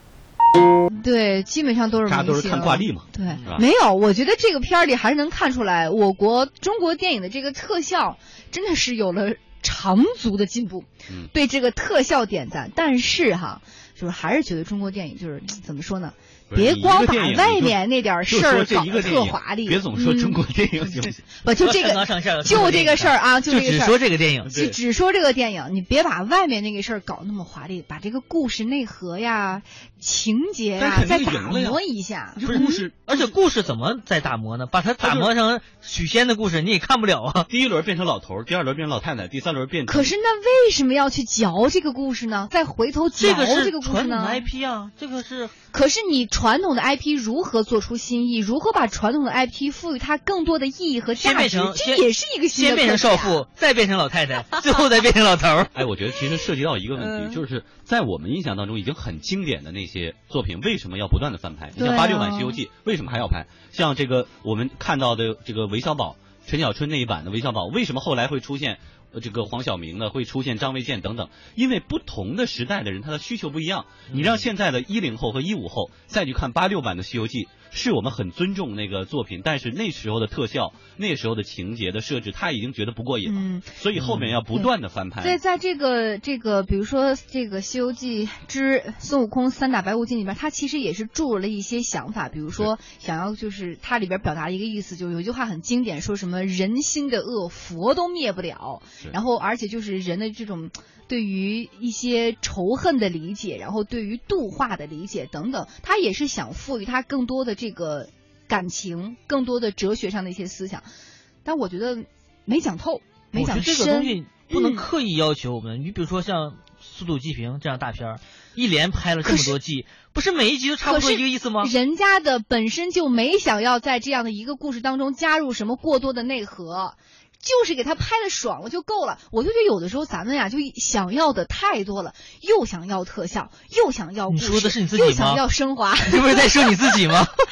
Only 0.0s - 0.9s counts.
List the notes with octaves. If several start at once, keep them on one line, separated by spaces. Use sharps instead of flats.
A#5
F3